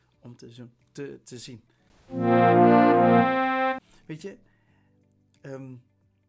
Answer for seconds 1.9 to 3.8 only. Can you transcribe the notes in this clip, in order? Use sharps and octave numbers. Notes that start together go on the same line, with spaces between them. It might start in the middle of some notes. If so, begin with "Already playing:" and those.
A#2 F3 C4
D4
C4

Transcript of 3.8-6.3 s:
Weet je, ehm,